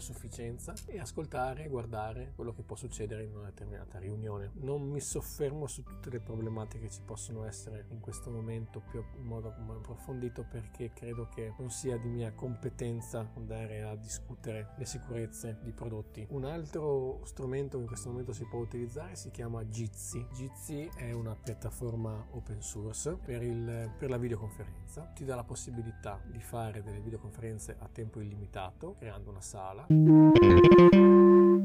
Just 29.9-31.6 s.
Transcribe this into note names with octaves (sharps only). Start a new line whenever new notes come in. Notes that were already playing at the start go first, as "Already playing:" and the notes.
Already playing: D#3
F4
D#4
A#2 F4
G2
F2
G2
D#3
G3
F3
G3 F4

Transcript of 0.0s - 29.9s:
a sufficienza e ascoltare e guardare quello che può succedere in una determinata riunione. Non mi soffermo su tutte le problematiche che ci possono essere in questo momento più in modo approfondito perché credo che non sia di mia competenza andare a discutere le sicurezze sicurezze di prodotti. Un altro strumento che in questo momento si può utilizzare si chiama Jitsi. Jitsi è una piattaforma open source per, il, per la videoconferenza. Ti dà la possibilità di fare delle videoconferenze a tempo illimitato, creando una sala